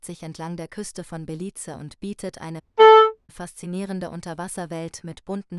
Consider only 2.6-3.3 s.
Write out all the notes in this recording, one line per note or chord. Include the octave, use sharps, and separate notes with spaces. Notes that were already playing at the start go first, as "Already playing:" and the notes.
A4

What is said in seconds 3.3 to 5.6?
faszinierende Unterwasserwelt mit bunten